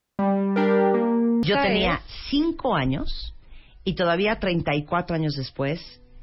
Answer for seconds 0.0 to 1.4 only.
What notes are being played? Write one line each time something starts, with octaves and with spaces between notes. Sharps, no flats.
G3
D4 G4 A#4
A#3